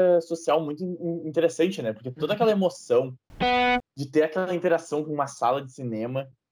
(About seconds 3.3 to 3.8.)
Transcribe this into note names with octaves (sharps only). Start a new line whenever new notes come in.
B3